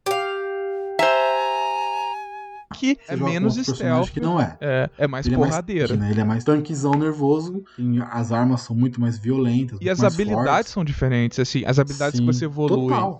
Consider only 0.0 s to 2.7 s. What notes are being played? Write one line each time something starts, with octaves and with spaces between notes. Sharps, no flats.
G4 F5
C5 E5 G#5 A#5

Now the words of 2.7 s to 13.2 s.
que Você é menos stealth. que não é. É, é mais Ele é porradeiro. mais tanque, né? Ele é mais tanquezão nervoso. as armas são muito mais violentas. E as habilidades fortes. são diferentes, assim, as habilidades Sim, que você evolui, total.